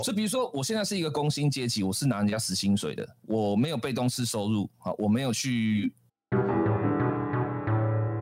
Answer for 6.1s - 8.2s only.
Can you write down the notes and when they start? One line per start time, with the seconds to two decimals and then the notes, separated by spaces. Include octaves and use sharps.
6.32 G2 B2 G3
6.48 E2 E3
6.66 A2
6.83 D3
7.00 B2
7.33 B2
7.67 A2